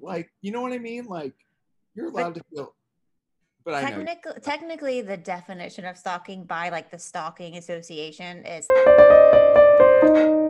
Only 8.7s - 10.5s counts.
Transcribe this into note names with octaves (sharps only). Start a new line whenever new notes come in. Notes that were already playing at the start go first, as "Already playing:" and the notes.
Already playing: C5
D5
D5
D#5
D5
D5
C5
D#4